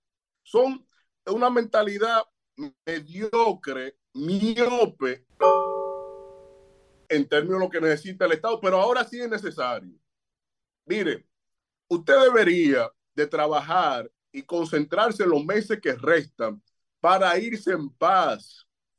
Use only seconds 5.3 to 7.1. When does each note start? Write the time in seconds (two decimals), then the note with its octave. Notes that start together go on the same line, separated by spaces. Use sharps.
5.40 G4 A4 C#5 A5 C#6 D6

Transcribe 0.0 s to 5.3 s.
Son una mentalidad mediocre, miope